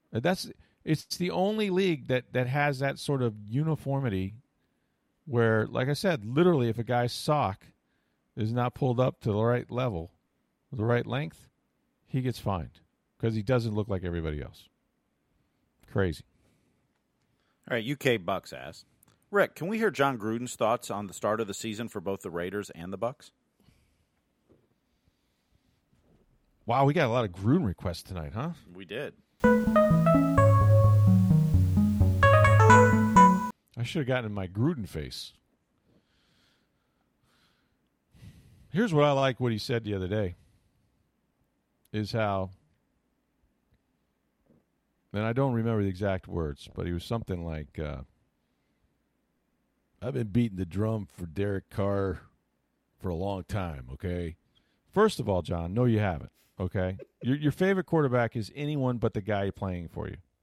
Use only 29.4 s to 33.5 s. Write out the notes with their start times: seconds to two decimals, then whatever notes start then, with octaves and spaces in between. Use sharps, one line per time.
29.44 A3 B4
29.67 A3
29.76 D#5
29.90 E3
30.06 E5
30.14 C#4
30.37 G#2 C#5
30.61 G#2
30.84 G#2
31.07 F#3
31.30 D#3
31.54 F#2
31.77 G#3
32.00 F#2
32.23 G#2 C#5
32.33 D#5
32.44 G#2 C#5
32.60 A4
32.69 A3 B4
32.93 A3
33.16 F#3 B4